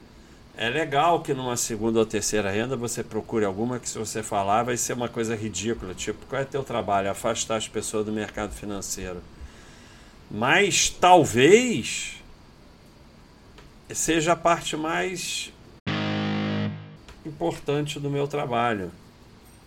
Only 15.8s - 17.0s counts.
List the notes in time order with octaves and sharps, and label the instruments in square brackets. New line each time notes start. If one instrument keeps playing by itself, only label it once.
[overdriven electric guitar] G#2 D#3